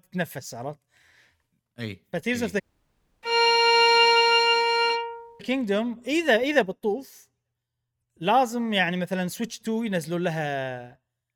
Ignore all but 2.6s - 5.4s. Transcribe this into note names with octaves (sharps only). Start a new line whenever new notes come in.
A#4 F6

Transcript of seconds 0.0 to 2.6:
تتنفس عرفت أي ف Tears of the.